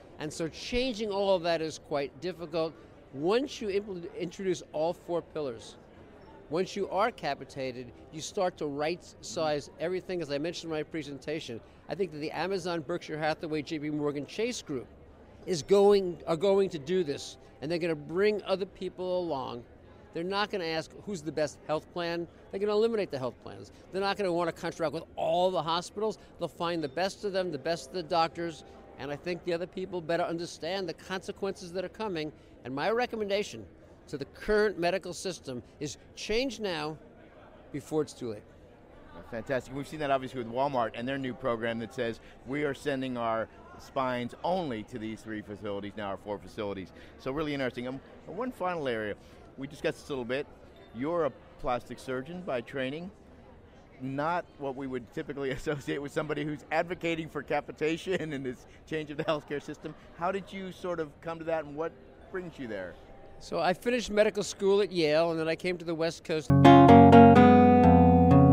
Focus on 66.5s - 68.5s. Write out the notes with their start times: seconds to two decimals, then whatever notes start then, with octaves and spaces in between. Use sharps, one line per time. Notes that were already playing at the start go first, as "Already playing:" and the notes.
Already playing: F#2 C#3
66.65 C#4 F4
66.88 F#2 A#3 C#4
67.12 A#3 C#4
67.36 G#3 B3
67.83 F2
68.31 C#3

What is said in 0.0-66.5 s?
And so changing all of that is quite difficult. Once you introduce all four pillars, once you are capitated, you start to right size everything, as I mentioned in my presentation. I think that the Amazon, Berkshire Hathaway, JP Morgan Chase group is going are going to do this and they're going to bring other people along they're not going to ask who's the best health plan they're going to eliminate the health plans. They're not going to want to contract with all the hospitals they'll find the best of them the best of the doctors and i think the other people better understand the consequences that are coming and my recommendation to the current medical system is change now before it's too late Fantastic. We've seen that obviously with Walmart and their new program that says we are sending our spines only to these three facilities, now our four facilities. So really interesting. Um, one final area, we discussed this a little bit. You're a plastic surgeon by training, not what we would typically associate with somebody who's advocating for capitation and this change of the healthcare system. How did you sort of come to that and what brings you there? So I finished medical school at Yale and then I came to the West Coast